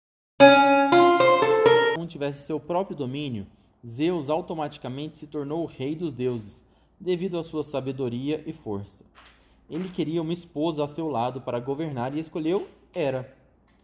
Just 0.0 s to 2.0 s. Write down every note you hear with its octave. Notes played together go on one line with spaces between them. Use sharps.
C#4
F4
C5
A4
A#4